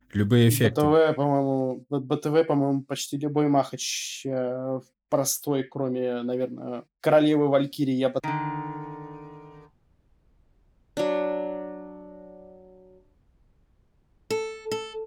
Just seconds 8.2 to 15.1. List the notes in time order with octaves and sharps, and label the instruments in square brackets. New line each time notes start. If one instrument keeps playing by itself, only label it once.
[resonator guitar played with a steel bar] D3 D#3
[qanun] F#3 D4
[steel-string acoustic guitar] A4
A4